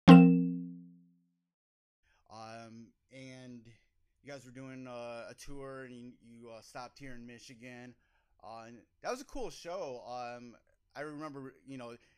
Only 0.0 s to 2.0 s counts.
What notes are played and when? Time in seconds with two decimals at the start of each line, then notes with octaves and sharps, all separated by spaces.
0.08 F3 C4 A#4 E7